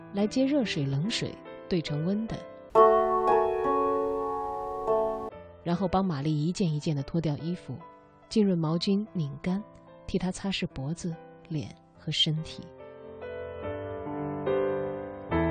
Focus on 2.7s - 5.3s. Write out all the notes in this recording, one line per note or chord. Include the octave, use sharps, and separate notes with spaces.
A3 F#4
A4 A#4 G#5
C#4
A3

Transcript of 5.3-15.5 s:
然后帮玛丽一件一件的脱掉衣服，浸润毛巾拧干，替她擦拭脖子、脸和身体。